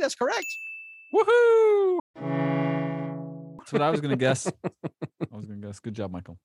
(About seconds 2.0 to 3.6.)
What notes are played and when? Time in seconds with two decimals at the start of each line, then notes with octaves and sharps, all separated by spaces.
2.21 C#3 E3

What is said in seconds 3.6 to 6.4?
That's what I was gonna guess. I was gonna guess. Good job, Michael.